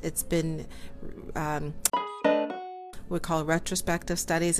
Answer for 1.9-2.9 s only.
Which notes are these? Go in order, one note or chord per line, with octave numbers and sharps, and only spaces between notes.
G#4 B5
A3 D4 G4 B4 D#5
F#4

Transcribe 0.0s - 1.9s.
It's been um,